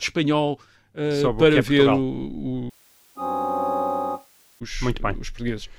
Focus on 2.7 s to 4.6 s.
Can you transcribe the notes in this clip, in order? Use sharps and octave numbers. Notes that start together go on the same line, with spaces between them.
G2 F#3 C4 C#4 D#6